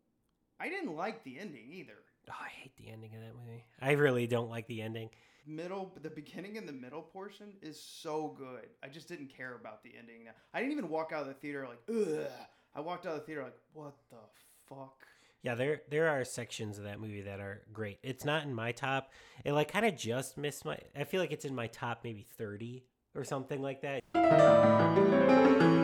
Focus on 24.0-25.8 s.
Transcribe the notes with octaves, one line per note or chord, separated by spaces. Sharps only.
E4 F5
E5
D#3 D#5
D5
A2
A2
E3
G3
C4 C#5
C5
C4 G#4
A4
C#4
E3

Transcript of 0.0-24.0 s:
I didn't like the ending either. Oh, I hate the ending of that movie. I really don't like the ending. Middle, the beginning and the middle portion is so good. I just didn't care about the ending. Now I didn't even walk out of the theater like, ugh. I walked out of the theater like, what the fuck? Yeah, there there are sections of that movie that are great. It's not in my top. It like kind of just missed my. I feel like it's in my top maybe thirty or something like that.